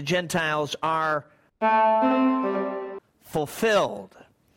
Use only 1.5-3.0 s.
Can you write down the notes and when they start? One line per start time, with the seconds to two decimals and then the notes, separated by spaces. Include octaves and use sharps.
1.62 A3
2.02 C4
2.43 G3